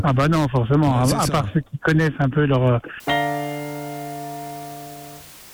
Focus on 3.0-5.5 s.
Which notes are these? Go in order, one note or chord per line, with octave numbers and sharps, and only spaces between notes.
D3 D5 F5 A#5 A#6 G7